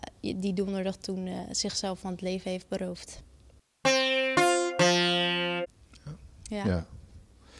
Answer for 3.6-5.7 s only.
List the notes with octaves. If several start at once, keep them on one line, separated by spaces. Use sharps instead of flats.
C4
F4
F3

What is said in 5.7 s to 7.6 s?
Ja. Ja, ja. Ja.